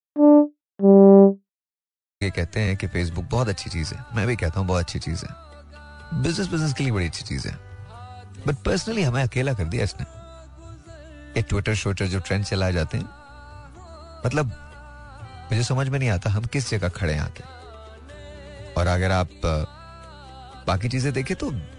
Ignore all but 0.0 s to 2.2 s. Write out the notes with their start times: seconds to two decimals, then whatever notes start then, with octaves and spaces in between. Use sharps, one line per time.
0.18 D4
0.82 G3